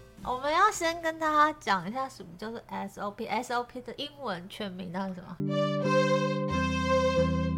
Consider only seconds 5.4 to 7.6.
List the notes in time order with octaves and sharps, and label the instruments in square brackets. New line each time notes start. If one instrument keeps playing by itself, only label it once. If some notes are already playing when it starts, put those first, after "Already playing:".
Already playing: [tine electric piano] D3 G3 D4 G4
[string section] D5
[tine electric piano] D3 G3 D4 G4 [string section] C5
[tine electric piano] E2 E3 G3 C4 [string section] C5
[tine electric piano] E2 E3 G3 C4